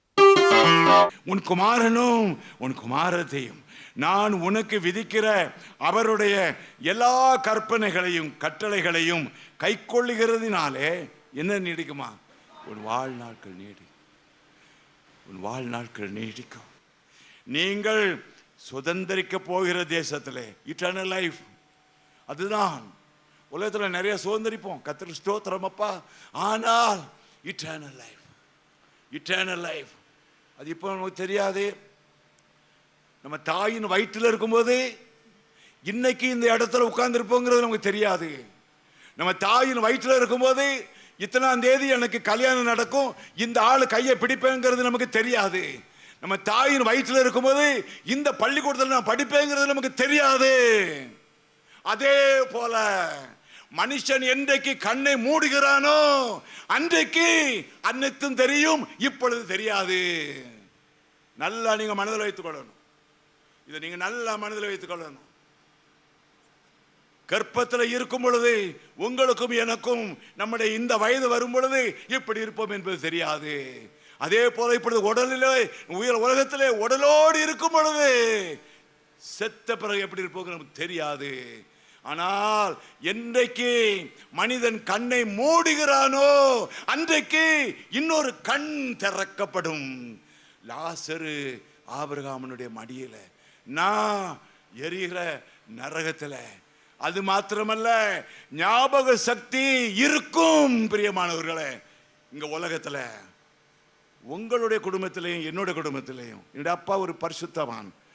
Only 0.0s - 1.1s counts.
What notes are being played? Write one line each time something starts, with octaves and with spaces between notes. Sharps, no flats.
G4
F4
A2
E3
F2